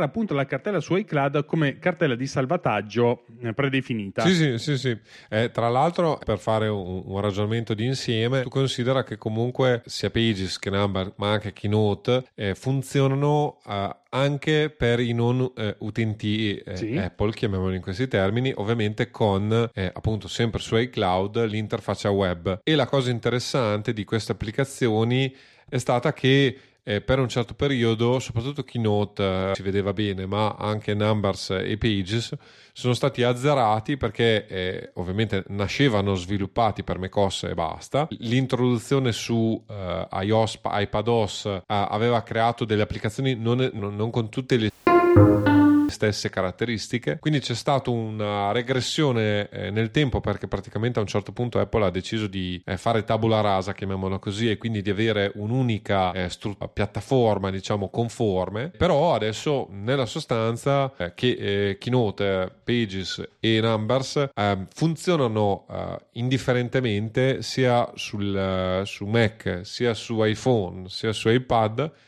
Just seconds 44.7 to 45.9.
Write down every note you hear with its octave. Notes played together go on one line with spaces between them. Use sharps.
F4
G#2
D4